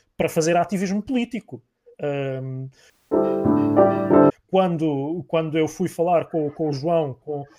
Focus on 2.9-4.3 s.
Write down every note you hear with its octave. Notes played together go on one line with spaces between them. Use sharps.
G3 E4 A4 C5
A2 A3 D4
G3 E4 G4 D5
D3 G3 E4 A4 C5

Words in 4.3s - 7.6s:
quando, quando eu fui falar com, com o João com,